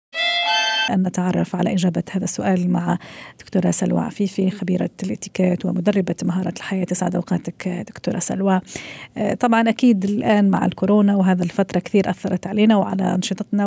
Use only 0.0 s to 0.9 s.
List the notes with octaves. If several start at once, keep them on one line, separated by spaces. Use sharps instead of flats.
E5 F5
A5 G6